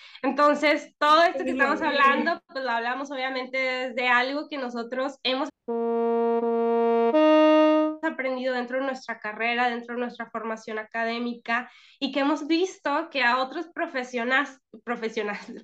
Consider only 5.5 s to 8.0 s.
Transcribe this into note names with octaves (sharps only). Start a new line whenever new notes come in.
A#3
A#3
D#4